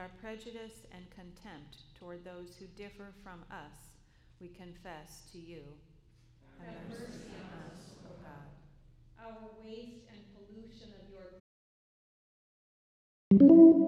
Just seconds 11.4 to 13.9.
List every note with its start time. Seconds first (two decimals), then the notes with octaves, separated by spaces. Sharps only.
13.31 G3
13.40 C#4
13.49 E4